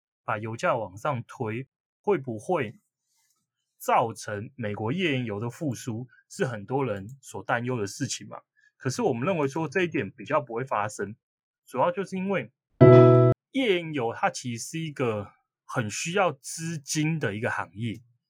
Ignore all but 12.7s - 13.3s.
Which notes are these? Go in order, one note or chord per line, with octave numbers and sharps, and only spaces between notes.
B2 E4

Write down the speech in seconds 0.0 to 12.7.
把油价往上推，会不会造成美国页岩油的复苏，是很多人所担忧的事情嘛？可是我们认为说这一点比较不会发生，主要就是因为